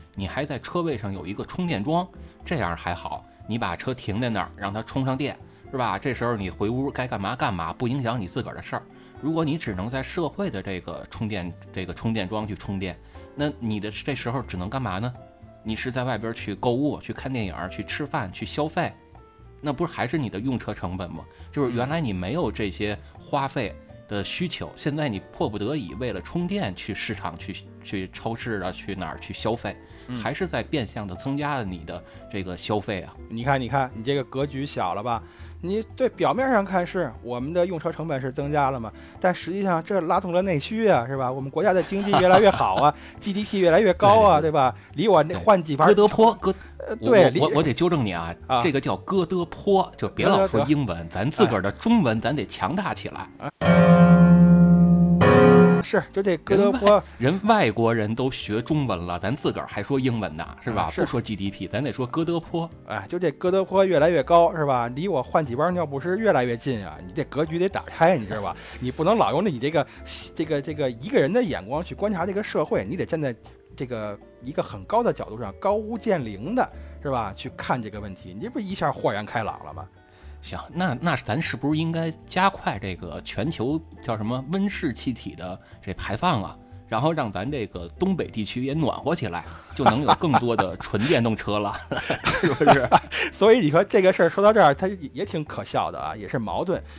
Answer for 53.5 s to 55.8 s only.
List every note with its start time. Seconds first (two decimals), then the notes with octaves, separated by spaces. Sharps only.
53.61 E2 F3
55.21 C#3 F3 B3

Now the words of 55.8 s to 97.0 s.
是，就这哥德坡，人外国人都学中文了，咱自个儿还说英文呢，是吧？不说 GDP，咱得说哥德坡。哎，就这哥德坡越来越高，是吧？离我换几包尿不湿越来越近啊！你这格局得打开，你知道吧？你不能老用你这个这个这个一个人的眼光去观察这个社会，你得站在这个一个很高的角度上，高屋建瓴的。是吧？去看这个问题，你这不一下豁然开朗了吗？行，那那咱是不是应该加快这个全球叫什么温室气体的这排放啊？然后让咱这个东北地区也暖和起来，就能有更多的纯电动车了，是不是？所以你说这个事儿说到这儿，它也挺可笑的啊，也是矛盾。